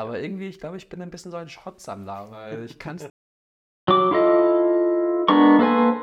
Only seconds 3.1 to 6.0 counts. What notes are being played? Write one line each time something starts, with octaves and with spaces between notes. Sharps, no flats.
F#3 D6
E4 F4 A4 D#5
G#3 B3 D4 A#4 C#6
A#3 A4 B4 C5 G#5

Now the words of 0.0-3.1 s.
Aber irgendwie, ich glaube, ich bin ein bisschen so ein Schrottsammler, weil ich kann es